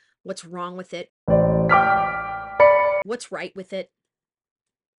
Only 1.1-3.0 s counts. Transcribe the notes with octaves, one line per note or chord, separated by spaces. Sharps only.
A1 C5 D5
G5 D6 F6 B6
D5 B5 C#7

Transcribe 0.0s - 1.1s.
What's wrong with it?